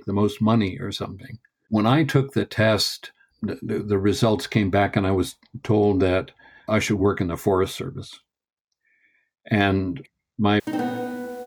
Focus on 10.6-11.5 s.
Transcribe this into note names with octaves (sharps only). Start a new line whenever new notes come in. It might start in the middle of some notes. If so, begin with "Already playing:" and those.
D#4
C4
B3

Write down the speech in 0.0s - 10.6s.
the most money or something. When I took the test, the, the results came back and I was told that I should work in the Forest Service. And my